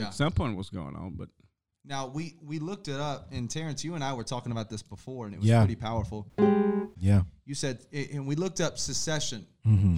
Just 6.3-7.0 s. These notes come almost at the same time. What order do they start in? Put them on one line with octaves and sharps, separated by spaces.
G#3 G4 G3